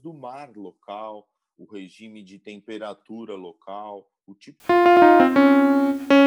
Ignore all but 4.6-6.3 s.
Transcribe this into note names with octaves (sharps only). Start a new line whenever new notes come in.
F4
F4
F4
D#4
C4
C#4
C#4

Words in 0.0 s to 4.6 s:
do mar local, o regime de temperatura local, o tipo